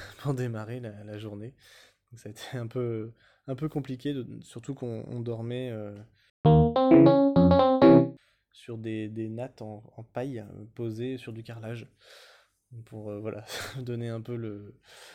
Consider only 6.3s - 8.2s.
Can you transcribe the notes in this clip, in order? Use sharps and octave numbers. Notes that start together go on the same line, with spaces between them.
D#2 A#3
C4
C#3 E3
C#4
F2 C#4
C#4
C4
C3 E3 C#4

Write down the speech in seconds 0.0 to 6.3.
pour démarrer la, journée. Donc ça a été un peu, un peu compliqué, surtout qu'on dormait euh,